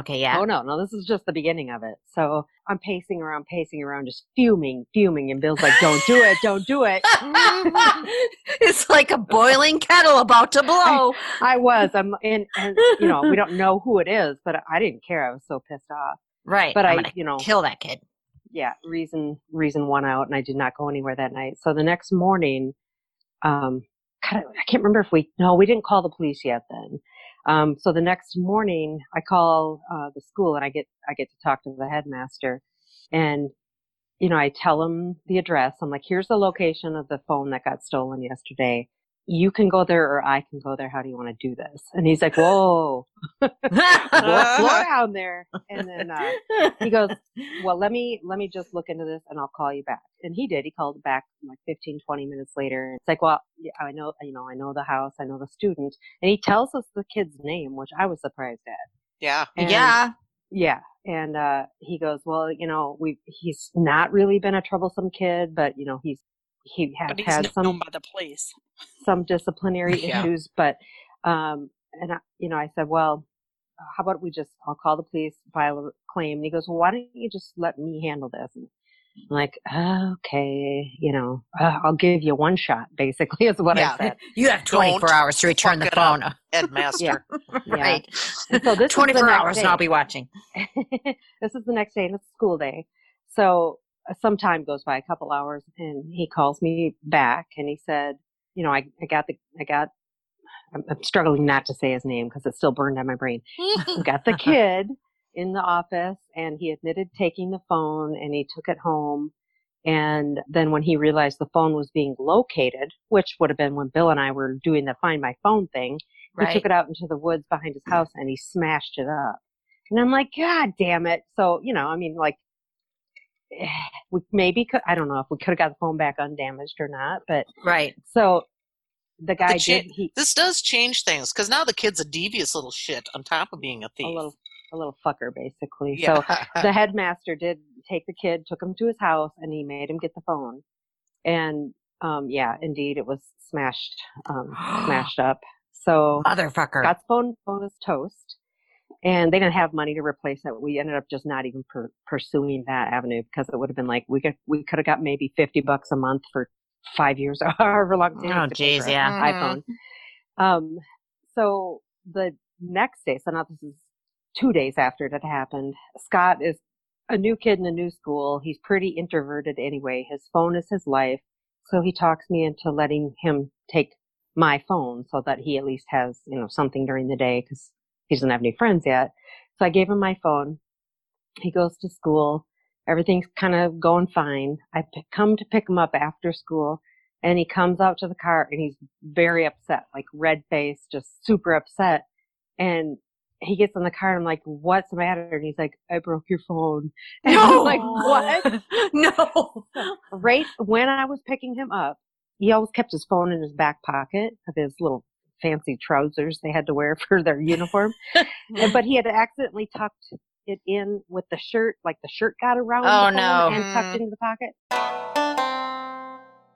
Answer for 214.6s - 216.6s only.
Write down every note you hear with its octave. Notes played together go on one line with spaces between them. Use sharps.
B2 F#3 A3 B3
D4
C4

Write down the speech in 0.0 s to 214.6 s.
Okay, yeah. Oh no, no, this is just the beginning of it. So I'm pacing around, pacing around, just fuming, fuming, and Bill's like, "Don't do it, don't do it." it's like a boiling kettle about to blow. I, I was. I'm, and, and you know, we don't know who it is, but I didn't care. I was so pissed off. Right. But I'm I, you know, kill that kid. Yeah. Reason, reason won out, and I did not go anywhere that night. So the next morning, um, God, I can't remember if we, no, we didn't call the police yet then. Um, so the next morning I call, uh, the school and I get, I get to talk to the headmaster and, you know, I tell him the address. I'm like, here's the location of the phone that got stolen yesterday you can go there or I can go there. How do you want to do this? And he's like, whoa, slow down there. And then uh, he goes, well, let me, let me just look into this and I'll call you back. And he did. He called back like 15, 20 minutes later. And it's like, well, I know, you know, I know the house. I know the student. And he tells us the kid's name, which I was surprised at. Yeah. And, yeah. Yeah. And, uh, he goes, well, you know, we, he's not really been a troublesome kid, but, you know, he's, he has But he's had known some, by the police. some disciplinary Yeah. issues, but, um, and I, you know, I said, well, how about we just, I'll call the police, file a claim. And he goes, well, why don't you just let me handle this? And I'm like, okay, you know, uh, I'll give you one shot, basically, is what Yeah. I said. You have 24 Don't hours to return the fuck it up. phone. Headmaster. right. And so this 24 next hours day. and I'll be watching. this is the next day and it's school day. So some time goes by, a couple hours, and he calls me back and he said, you know, I, I got the, I got, I'm, I'm struggling not to say his name because it's still burned on my brain. Got the kid in the office and he admitted taking the phone and he took it home. And then when he realized the phone was being located, which would have been when Bill and I were doing the find my phone thing, he took it out into the woods behind his house and he smashed it up. And I'm like, God damn it. So, you know, I mean, like, we maybe could, I don't know if we could have got the phone back undamaged or not, but Right. so the guy The cha- did, he, This does change things because now the kid's a devious little shit on top of being a thief. a little, a little fucker basically. yeah. So the headmaster did take the kid, took him to his house, and he made him get the phone. And um, yeah, indeed, it was smashed, um, smashed up. So Motherfucker. Scott's phone phone was toast, and they didn't have money to replace it. We ended up just not even per- pursuing that avenue because it would have been like we could we could have got maybe fifty bucks a month for five years or however long. it oh, takes to pay jeez, for yeah. an iPhone. Um, so the next day, so now this is two days after it had happened. Scott is a new kid in a new school. He's pretty introverted anyway. His phone is his life. So he talks me into letting him take my phone so that he at least has, you know, something during the day because he doesn't have any friends yet. So I gave him my phone. He goes to school. Everything's kind of going fine. I p- come to pick him up after school and he comes out to the car and he's very upset, like red faced, just super upset. And he gets in the car and I'm like, what's the matter? And he's like, I broke your phone. And I'm like, what? no. right when I was picking him up, he always kept his phone in his back pocket of his little fancy trousers they had to wear for their uniform. And- but he had accidentally tucked it in with the shirt, like the shirt got around Oh, no. and tucked into the pocket.